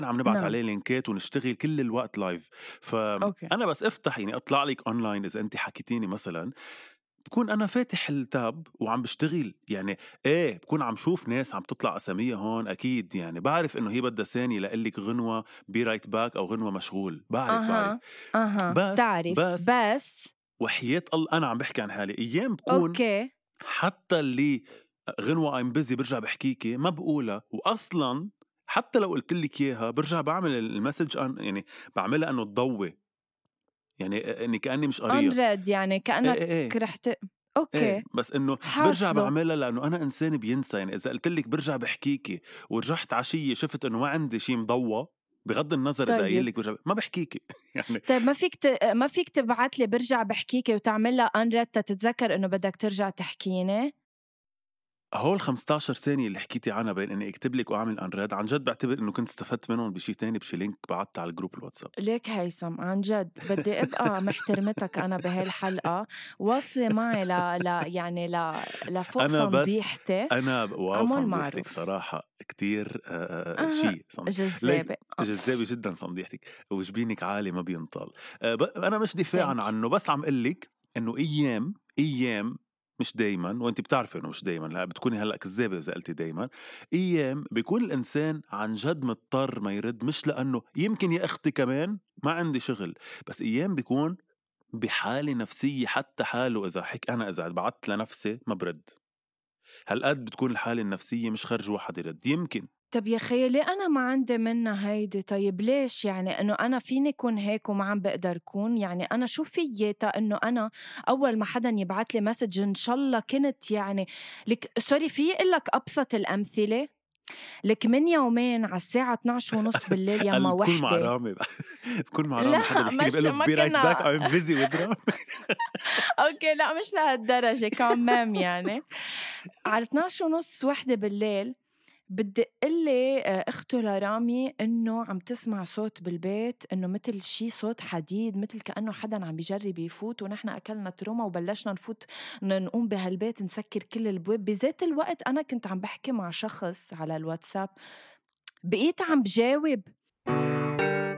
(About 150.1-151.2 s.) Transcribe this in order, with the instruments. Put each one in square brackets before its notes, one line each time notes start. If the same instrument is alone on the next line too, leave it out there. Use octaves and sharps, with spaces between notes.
[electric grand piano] B2 B3 F#4 [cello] D3
[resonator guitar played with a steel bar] G3 [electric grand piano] A#4 C#7